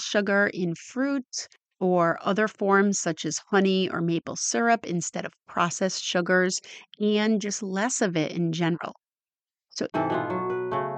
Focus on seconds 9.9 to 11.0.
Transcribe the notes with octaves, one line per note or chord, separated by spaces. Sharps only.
G#2 C3 E3 A4
B2 B3 F4
F#3
B4
C#3 A3